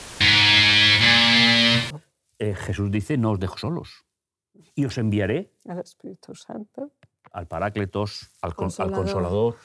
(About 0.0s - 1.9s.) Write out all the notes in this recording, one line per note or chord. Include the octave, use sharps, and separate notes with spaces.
G#2
A#2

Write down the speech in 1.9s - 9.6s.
pasado? Eh, Jesús dice, no os dejo solos. Y os enviaré El Espíritu Santo. Al Parácletos, al, con- al Consolador.